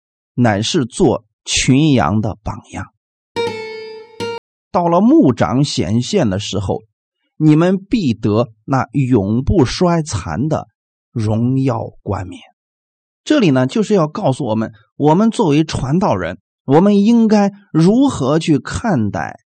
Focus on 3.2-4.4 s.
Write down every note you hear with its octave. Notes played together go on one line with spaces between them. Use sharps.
A#4
A4
A#4